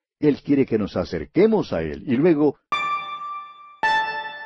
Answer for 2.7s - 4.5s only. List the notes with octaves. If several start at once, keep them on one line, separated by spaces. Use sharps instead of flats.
D6
A5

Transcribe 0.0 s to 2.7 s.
Él quiere que nos acerquemos a Él y luego